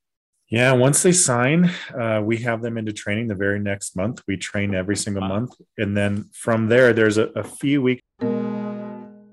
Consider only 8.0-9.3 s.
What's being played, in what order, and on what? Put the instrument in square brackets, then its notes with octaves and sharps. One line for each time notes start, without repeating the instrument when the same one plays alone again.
[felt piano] B2 [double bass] G#3 [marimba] A#4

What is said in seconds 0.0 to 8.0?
Yeah once they sign uh, we have them into training the very next month. We train every single wow. month. And then from there there's a, a, few week